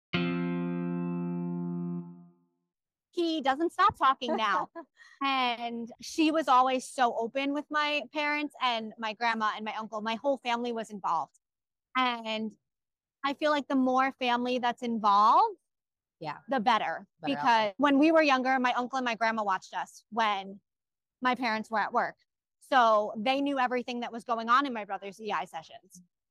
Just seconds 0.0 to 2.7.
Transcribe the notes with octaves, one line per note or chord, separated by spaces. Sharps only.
F3 C4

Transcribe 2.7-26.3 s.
he doesn't stop talking now." and she was always so open with my parents and my grandma and my uncle. My whole family was involved. And I feel like the more family that's involved, Yeah. the better. Better because outcome. when we were younger, my uncle and my grandma watched us when my parents were at work. So they knew everything that was going on in my brother's EI sessions.